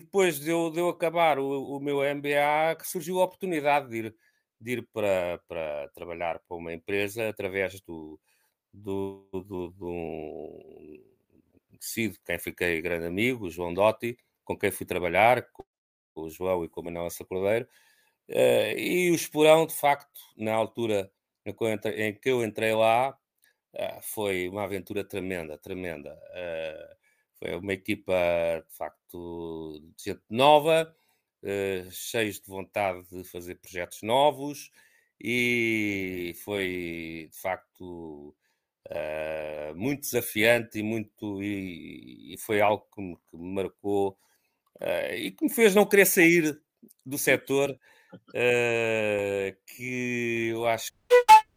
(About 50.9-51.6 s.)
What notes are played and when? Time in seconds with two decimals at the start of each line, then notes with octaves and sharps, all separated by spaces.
51.11 B4
51.29 A5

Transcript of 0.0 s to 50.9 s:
depois de eu, de eu acabar o, o, meu MBA, que surgiu a oportunidade de ir, de ir para, para trabalhar para uma empresa através do, do, do, do conhecido, quem fiquei grande amigo, o João Dotti, com quem fui trabalhar, com o João e com o Manuel Sacordeiro, uh, e o Esporão, de facto, na altura em que eu entrei, lá, uh, foi uma aventura tremenda, tremenda. Uh, foi uma equipa, de facto, de gente nova, cheios de vontade de fazer projetos novos e foi, de facto, uh, muito desafiante e, muito, e, e foi algo que me, que me marcou uh, e que me fez não querer sair do setor que eu acho